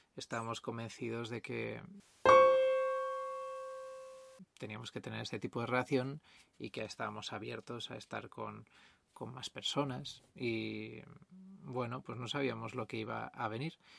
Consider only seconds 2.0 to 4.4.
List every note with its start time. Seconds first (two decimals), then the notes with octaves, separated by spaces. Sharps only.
2.25 C5 C#6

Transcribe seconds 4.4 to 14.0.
teníamos que tener este tipo de relación y que estábamos abiertos a estar con, con más personas y bueno, pues no sabíamos lo que iba a venir,